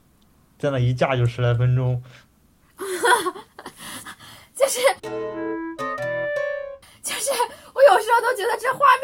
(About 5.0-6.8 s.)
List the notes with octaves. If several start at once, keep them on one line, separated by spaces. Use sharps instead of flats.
B2 G#3 E4 A4
E4
C4 A4 C#5 D#5
B2 E3 D5
C5 C#5 G5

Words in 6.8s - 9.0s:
就是，我有时候都觉得这画